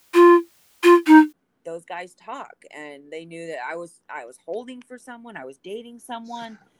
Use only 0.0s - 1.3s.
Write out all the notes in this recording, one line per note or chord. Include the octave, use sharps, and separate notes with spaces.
F4
F4
D#4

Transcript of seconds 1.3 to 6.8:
those guys talk, and they knew that I was I was holding for someone, I was dating someone,